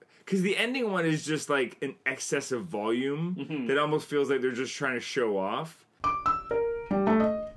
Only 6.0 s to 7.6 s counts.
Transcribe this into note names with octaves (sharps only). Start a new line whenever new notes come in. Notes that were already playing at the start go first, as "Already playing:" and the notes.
D6
E6
A#4
G3
A3
D#5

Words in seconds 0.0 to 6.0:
because the ending one is just like an excess of volume that almost feels like they're just trying to show off.